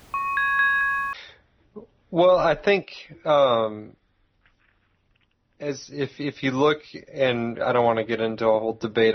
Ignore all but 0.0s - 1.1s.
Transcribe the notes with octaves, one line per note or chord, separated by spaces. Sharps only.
C#6
G#6
G#6
G#6